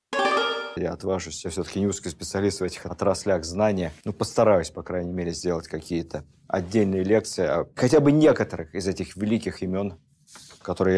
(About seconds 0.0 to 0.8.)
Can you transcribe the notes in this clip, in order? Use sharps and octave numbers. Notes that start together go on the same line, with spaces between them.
C#5
G4
D5
D#5
A#4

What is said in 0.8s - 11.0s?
я отважусь. Я все-таки не узкий специалист в этих отраслях знания. Ну, постараюсь, по крайней мере, сделать какие-то отдельные лекции о хотя бы некоторых из этих великих имен, которые